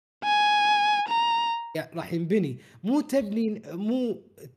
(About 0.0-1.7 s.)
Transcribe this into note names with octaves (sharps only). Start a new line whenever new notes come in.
G#5
A#5